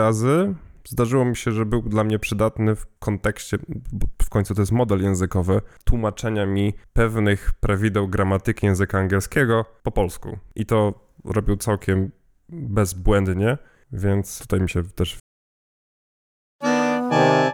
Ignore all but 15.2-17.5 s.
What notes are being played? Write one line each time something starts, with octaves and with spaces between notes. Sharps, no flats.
D#3 B3 D4 D5
C3 D#3 D5 G#5 A5